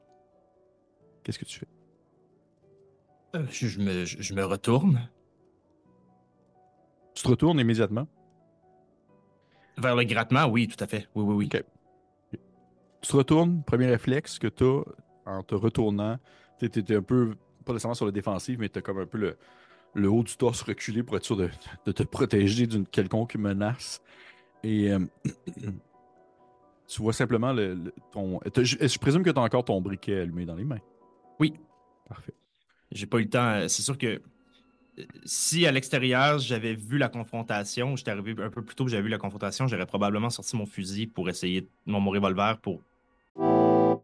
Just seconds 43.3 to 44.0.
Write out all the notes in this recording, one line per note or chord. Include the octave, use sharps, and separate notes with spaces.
A2 E3 B3 E4 G4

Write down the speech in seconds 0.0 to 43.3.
Qu'est-ce que tu fais? Euh, je, me, je, me, retourne. Tu te retournes immédiatement? Vers le grattement, oui, tout à fait. Oui, oui, oui. Tu te retournes, premier réflexe que tu as en te retournant. Tu étais un peu, pas nécessairement sur le défensif, mais tu as comme un peu le, le haut du torse reculé pour être sûr de, te protéger d'une quelconque menace. Et euh, tu vois simplement le, ton. Je, présume que tu as encore ton briquet allumé dans les mains. Oui. Parfait. J'ai pas eu le temps. Euh, c'est sûr que euh, si à l'extérieur j'avais vu la confrontation, j'étais arrivé un peu plus tôt, j'avais vu la confrontation, j'aurais probablement sorti mon fusil pour essayer, mon, mon revolver pour